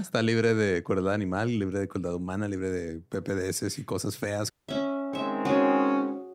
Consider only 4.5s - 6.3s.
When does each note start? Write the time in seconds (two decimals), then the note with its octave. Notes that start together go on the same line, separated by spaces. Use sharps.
4.69 C#4 E5
5.13 D#3 G#3 C4 C#5 E5
5.45 F#3 C#4 G#4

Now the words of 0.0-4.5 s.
Está libre de crueldad animal, libre de crueldad humana, libre de PPDS y cosas feas